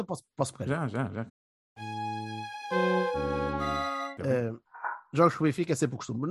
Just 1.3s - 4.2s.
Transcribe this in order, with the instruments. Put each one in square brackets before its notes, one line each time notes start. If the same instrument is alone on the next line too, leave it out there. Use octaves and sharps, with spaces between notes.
[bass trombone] A2 [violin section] G#5
[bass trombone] F#3 [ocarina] B4 [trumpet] C5
[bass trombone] D2 [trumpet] C#4
[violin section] F5 B6 [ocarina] D#6